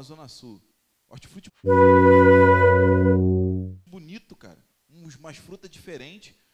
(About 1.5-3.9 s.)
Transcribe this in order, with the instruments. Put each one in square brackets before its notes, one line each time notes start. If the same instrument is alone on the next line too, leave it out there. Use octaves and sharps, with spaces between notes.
[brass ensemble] F#2 [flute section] B4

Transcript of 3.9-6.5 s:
bonito, cara. Umas frutas diferentes,